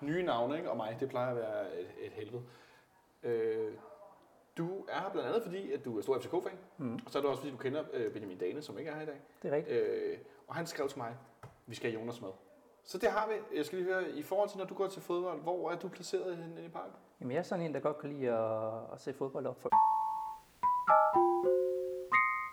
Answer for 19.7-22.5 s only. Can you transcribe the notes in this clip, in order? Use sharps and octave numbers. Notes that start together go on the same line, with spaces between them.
A5 A#5 C#6
B5
D#5 G#5 A5 D6 E6 F6
F4 G5 B5
F#4 C5
C6 D#6 A#6 C7 C#7